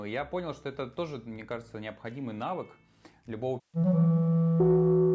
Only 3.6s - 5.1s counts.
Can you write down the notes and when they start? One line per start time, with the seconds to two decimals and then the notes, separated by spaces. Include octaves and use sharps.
3.76 E3
3.85 F#3
3.93 E3
4.60 F#4